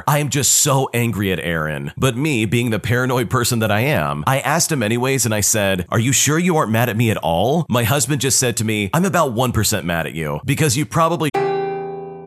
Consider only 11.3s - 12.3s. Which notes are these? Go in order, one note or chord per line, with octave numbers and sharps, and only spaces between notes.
E2 C#3 G4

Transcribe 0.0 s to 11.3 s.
I am just so angry at Aaron. But me, being the paranoid person that I am, I asked him anyways and I said, Are you sure you aren't mad at me at all? My husband just said to me, I'm about 1% mad at you because you probably